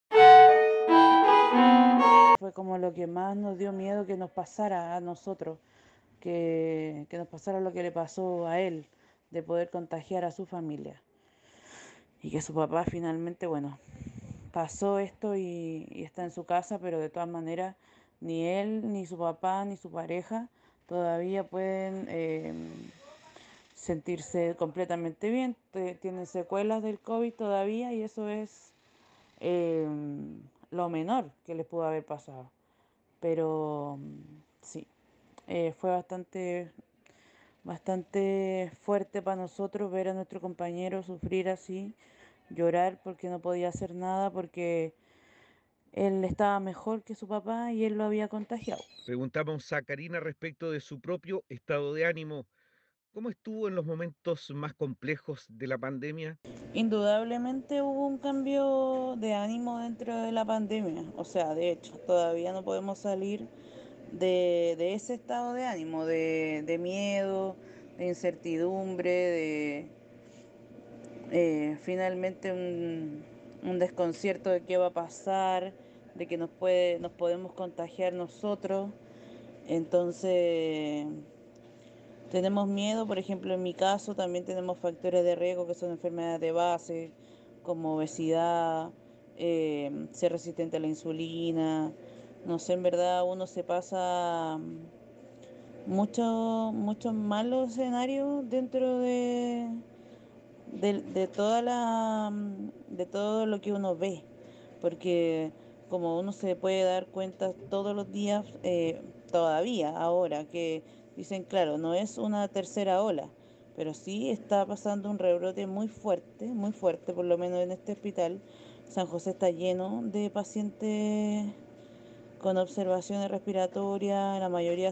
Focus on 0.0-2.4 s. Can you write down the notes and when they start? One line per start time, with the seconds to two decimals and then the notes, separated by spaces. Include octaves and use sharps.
0.11 A4 F#5
0.49 D#5
0.88 E4 G5
1.23 G#4 B4
1.53 B3 C4
1.99 A#4 C#5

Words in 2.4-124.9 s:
fue como lo que más nos dio miedo que nos pasara a nosotros, que, que nos pasara lo que le pasó a él de poder contagiar a su familia. Y que su papá finalmente, bueno, pasó esto y, está en su casa, pero de todas maneras ni él, ni su papá, ni su pareja todavía pueden em, sentirse completamente bien. Tienen secuelas del COVID todavía y eso es em, lo menor que les pudo haber pasado. Pero sí, eh, fue bastante bastante fuerte para nosotros ver a nuestro compañero sufrir así, llorar porque no podía hacer nada, porque él estaba mejor que su papá y él lo había contagiado. Preguntamos a Karina respecto de su propio estado de ánimo. ¿Cómo estuvo en los momentos más complejos de la pandemia? Indudablemente hubo un cambio de ánimo dentro de la pandemia. O sea, de hecho, todavía no podemos salir de, ese estado de ánimo, de, miedo, de incertidumbre, de eh, finalmente un, desconcierto de qué va a pasar, de que nos, puede, nos podemos contagiar nosotros. Entonces, tenemos miedo, por ejemplo, en mi caso también tenemos factores de riesgo que son enfermedades de base, como obesidad, eh, ser resistente a la insulina. No sé, en verdad uno se pasa muchos muchos malos escenarios dentro de, de, toda la, de todo lo que uno ve, porque como uno se puede dar cuenta todos los días, eh, todavía ahora, que dicen, claro, no es una tercera ola, pero sí está pasando un rebrote muy fuerte, muy fuerte, por lo menos en este hospital. San José está lleno de pacientes con observaciones respiratorias, la mayoría